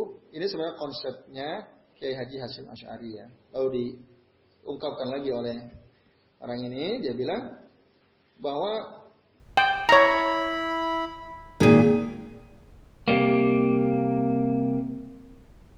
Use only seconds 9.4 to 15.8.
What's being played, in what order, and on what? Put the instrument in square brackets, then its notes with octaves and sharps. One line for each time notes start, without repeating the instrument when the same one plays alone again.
[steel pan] G5
[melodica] E4 B5 [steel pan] C#5 A#5
[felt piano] G#1 G#4 D#7 [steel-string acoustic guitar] A#2 D#3
[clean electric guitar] C3 G3 A#3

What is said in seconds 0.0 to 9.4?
ini sebenarnya konsepnya Kiai Haji Hasim Asy'ari ya. Lalu diungkapkan lagi oleh orang ini dia bilang bahwa